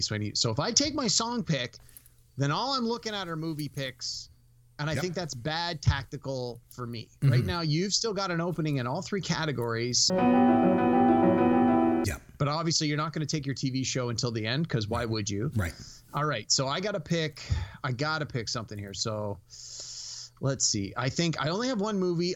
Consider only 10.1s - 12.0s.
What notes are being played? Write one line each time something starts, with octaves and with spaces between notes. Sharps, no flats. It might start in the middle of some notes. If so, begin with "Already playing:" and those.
Already playing: F#3
B3
G4
E4
F#3
B3
G4
E4
F#3
B3
G4
E4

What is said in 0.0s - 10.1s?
So I need. So if I take my song pick, then all I'm looking at are movie picks, and I think that's bad tactical for me. Mm-hmm. Right now, you've still got an opening in all three categories.